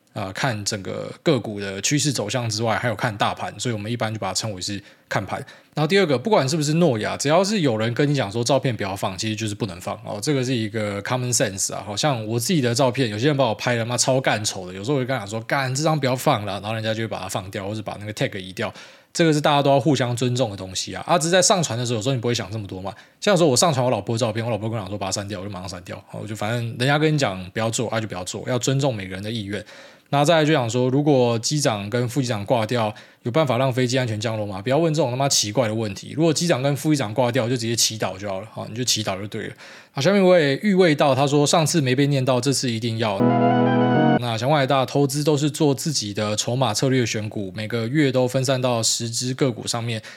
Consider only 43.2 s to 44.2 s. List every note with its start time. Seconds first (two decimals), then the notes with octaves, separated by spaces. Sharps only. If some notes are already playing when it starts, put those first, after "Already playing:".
Already playing: B2 G#3 B3 E4
43.30 F5
43.41 F5
43.51 F#5
43.66 G5
43.81 F#5
43.94 C#3 F#3 A#3 D#4